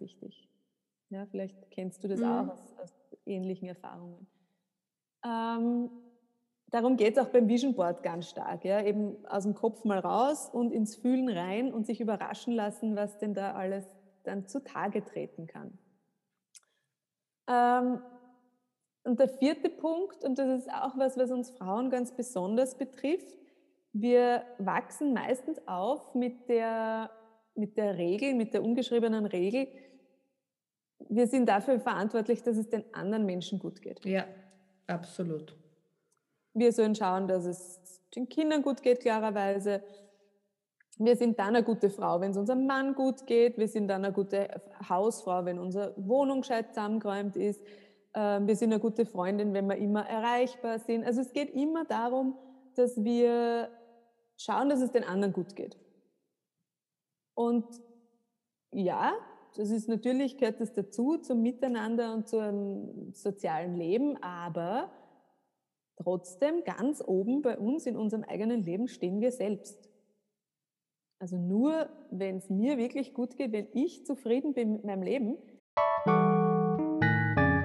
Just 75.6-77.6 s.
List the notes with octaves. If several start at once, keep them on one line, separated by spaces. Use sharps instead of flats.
D5 E5 A5 B5 C#6
E3 G3 A4 F#5 C#6 D6
D#4
A2 D#3 G#5 F#6 A#6 B6
F2 C#3 D5 G#5 D6 A6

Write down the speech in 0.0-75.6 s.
wichtig. Ja, vielleicht kennst du das mhm. auch aus, aus, ähnlichen Erfahrungen. Ähm, darum geht es auch beim Vision Board ganz stark. Ja? Eben aus dem Kopf mal raus und ins Fühlen rein und sich überraschen lassen, was denn da alles dann zutage treten kann. Ähm, und der vierte Punkt, und das ist auch was, was uns Frauen ganz besonders betrifft, wir wachsen meistens auf mit der, mit der Regel, mit der ungeschriebenen Regel, wir sind dafür verantwortlich, dass es den anderen Menschen gut geht. Ja, absolut. Wir sollen schauen, dass es den Kindern gut geht, klarerweise. Wir sind dann eine gute Frau, wenn es unserem Mann gut geht. Wir sind dann eine gute Hausfrau, wenn unsere Wohnung gescheit zusammengeräumt ist. Ähm, wir sind eine gute Freundin, wenn wir immer erreichbar sind. Also es geht immer darum, dass wir schauen, dass es den anderen gut geht. Und ja, das ist natürlich, gehört das dazu, zum Miteinander und zum sozialen Leben, aber trotzdem ganz oben bei uns in unserem eigenen Leben stehen wir selbst. Also nur, wenn es mir wirklich gut geht, wenn ich zufrieden bin mit meinem Leben,